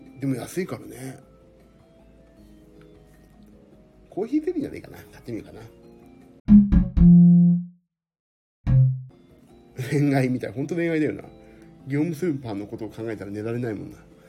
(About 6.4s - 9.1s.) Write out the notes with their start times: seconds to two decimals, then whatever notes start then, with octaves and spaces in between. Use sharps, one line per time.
6.48 G#3
6.72 F#3
6.97 F3
8.67 C3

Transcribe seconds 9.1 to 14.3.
恋愛みたい。ほんと恋愛だよな。業務スーパーのことを考えたら寝られないもんな。